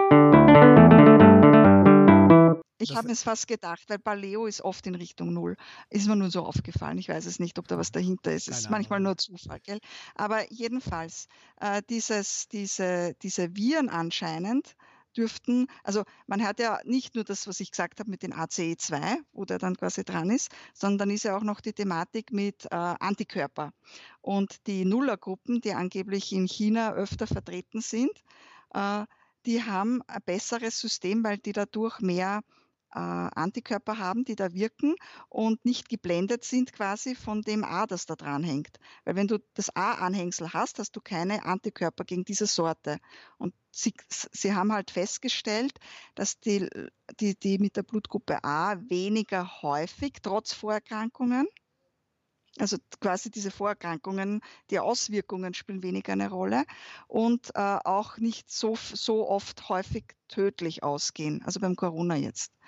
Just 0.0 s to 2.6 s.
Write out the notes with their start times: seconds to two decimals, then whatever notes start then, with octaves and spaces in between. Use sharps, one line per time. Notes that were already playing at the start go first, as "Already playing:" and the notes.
Already playing: G4
0.11 D3
0.32 D2 E4
0.48 D4
0.55 D3
0.62 B3
0.77 E2 A3
0.91 A3
0.98 D3
1.06 A3
1.20 G2 A3
1.43 D3
1.53 A3
1.64 G2 G3
1.86 D3 G3
2.08 G2 E4
2.30 E3 E4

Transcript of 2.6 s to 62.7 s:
Ich habe mir es fast gedacht, weil Paleo ist oft in Richtung Null. Ist mir nur so aufgefallen. Ich weiß es nicht, ob da was dahinter ist. Es ist manchmal nur Zufall, gell? Aber jedenfalls, äh, dieses, diese, diese Viren anscheinend dürften, also man hat ja nicht nur das, was ich gesagt habe mit den ACE2, wo der dann quasi dran ist, sondern dann ist ja auch noch die Thematik mit äh, Antikörper. Und die Nullergruppen, die angeblich in China öfter vertreten sind, äh, die haben ein besseres System, weil die dadurch mehr Antikörper haben, die da wirken und nicht geblendet sind quasi von dem A, das da dran hängt. Weil wenn du das A-Anhängsel hast, hast du keine Antikörper gegen diese Sorte. Und sie, sie haben halt festgestellt, dass die, die, die mit der Blutgruppe A weniger häufig, trotz Vorerkrankungen, also quasi diese Vorerkrankungen, die Auswirkungen spielen weniger eine Rolle und äh, auch nicht so, so oft häufig tödlich ausgehen, also beim Corona jetzt.